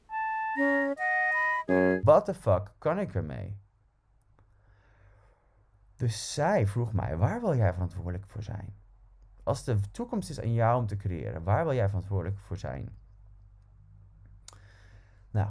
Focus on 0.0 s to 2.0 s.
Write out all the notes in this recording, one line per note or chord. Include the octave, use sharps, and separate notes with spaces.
A5
C#4 A#5
D#5 F#5
B5
F#2 C#4 G#4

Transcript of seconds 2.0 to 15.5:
what the fuck kan ik ermee? Dus zij vroeg mij, waar wil jij verantwoordelijk voor zijn? Als de toekomst is aan jou om te creëren, waar wil jij verantwoordelijk voor zijn? Nou